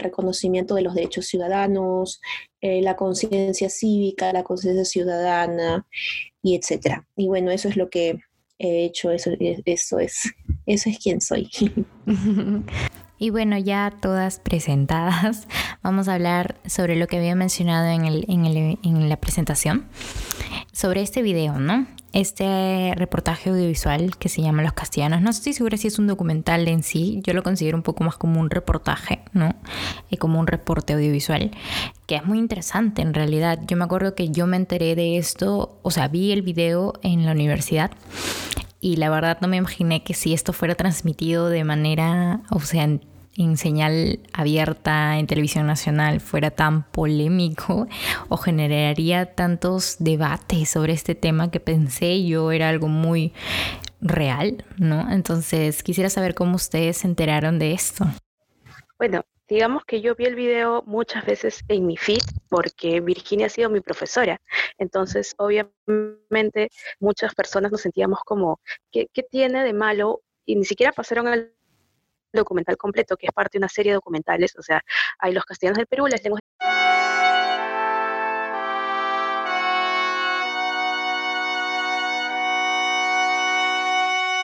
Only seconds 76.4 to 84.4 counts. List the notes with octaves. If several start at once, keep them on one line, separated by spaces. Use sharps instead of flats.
A3 C4 E4 F#4 G4 F#5
A4 A5
G4 G5
F#4 F#5
B3 D#4 F#4
F#4 F#5